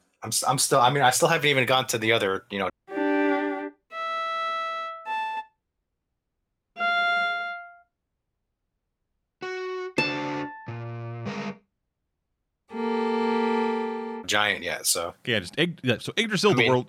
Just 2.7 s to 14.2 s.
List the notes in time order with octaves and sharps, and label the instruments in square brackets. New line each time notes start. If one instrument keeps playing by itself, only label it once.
[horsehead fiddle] D4 G4
[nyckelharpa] E5
A5
[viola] F5
[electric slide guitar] F#4
[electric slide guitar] D4 F#4 C5 [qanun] A5
[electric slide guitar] A#2
G3 G#3 A#4
[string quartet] A#3 G4 A4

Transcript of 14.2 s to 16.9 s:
giant yet. So Yeah, just yeah, so Yggdrasil I the mean- world.